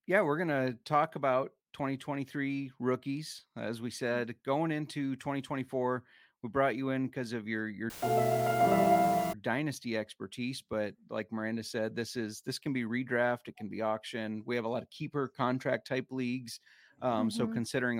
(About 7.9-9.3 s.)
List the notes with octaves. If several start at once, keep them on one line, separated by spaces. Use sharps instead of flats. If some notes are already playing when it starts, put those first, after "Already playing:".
B2 A3 F5
E5
F5
F5
F2 E3 G3 F5
E5
F5
F5